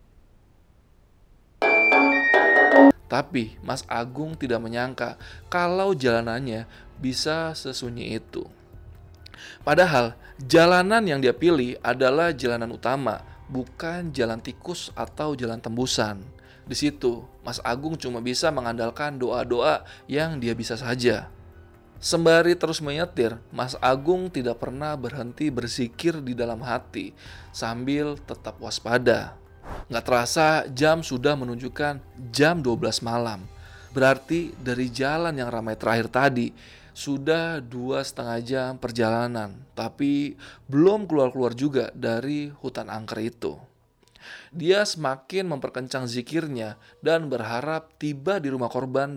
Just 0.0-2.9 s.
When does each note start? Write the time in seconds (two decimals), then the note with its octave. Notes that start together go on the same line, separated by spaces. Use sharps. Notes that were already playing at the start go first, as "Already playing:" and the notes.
1.62 E3 A3 D7
1.92 C#4 A5
2.12 A#6
2.34 E3 G3 B4
2.56 D3 D5 A#6
2.72 C#4 E5 A#5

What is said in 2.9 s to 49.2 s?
Tapi Mas Agung tidak menyangka kalau jalanannya bisa sesunyi itu. Padahal jalanan yang dia pilih adalah jalanan utama, bukan jalan tikus atau jalan tembusan. Di situ, Mas Agung cuma bisa mengandalkan doa-doa yang dia bisa saja. Sembari terus menyetir, Mas Agung tidak pernah berhenti bersikir di dalam hati sambil tetap waspada. Nggak terasa jam sudah menunjukkan jam 12 malam. Berarti dari jalan yang ramai terakhir tadi sudah dua setengah jam perjalanan, tapi belum keluar-keluar juga dari hutan angker itu. Dia semakin memperkencang zikirnya dan berharap tiba di rumah korban